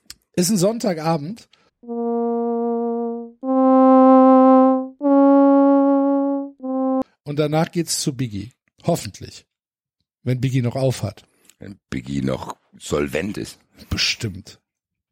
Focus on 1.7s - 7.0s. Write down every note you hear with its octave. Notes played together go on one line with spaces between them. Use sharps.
A#3
C4
C#4
C4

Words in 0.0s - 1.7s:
Ist ein Sonntagabend